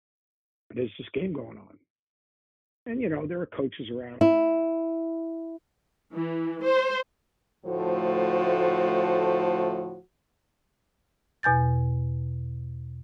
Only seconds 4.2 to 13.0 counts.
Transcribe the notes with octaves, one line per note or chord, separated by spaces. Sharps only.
E4
E3
C5
D2 A2 F3 A3 F#4 C5
E2 B2 G#5 G6 A6